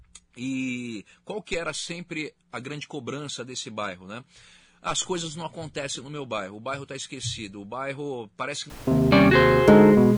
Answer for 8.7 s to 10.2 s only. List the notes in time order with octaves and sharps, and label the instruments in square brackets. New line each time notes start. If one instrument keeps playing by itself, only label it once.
[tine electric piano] D#2 C3
[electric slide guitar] G3 C#4 D5
F#4 G#4 C5
[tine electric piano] D3 D#4 A4 [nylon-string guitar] G#3
[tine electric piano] B2